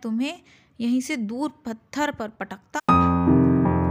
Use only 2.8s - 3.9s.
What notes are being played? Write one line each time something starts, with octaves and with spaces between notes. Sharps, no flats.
F2 D#6
C3 D#3
F2